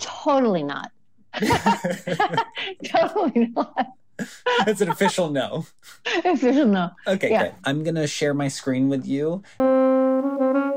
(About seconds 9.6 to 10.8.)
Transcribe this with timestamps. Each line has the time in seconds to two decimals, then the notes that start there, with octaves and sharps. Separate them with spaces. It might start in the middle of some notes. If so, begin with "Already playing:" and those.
Already playing: C4
10.22 C#4
10.38 C4
10.53 C#4